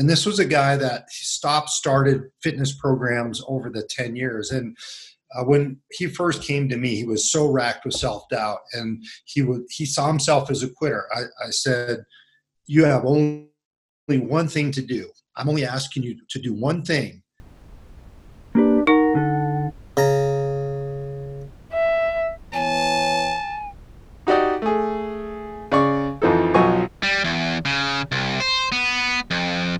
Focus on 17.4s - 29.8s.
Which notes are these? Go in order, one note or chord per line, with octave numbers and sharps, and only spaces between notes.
A#3 D4 G4 B4
D#4 A#4 F#5
D3 A4
C#3 A#5
E5
E3 B3 C#5 G#5 A5
D#4 F#4 G4 D5 D#5
A3 G#4
C#3 D5 C#6
F2 E3 F3 D#4 A4
B1 F3 F#3 D#5 G#5 C#6
G3
E2
C#3
C2
C5
B3
F2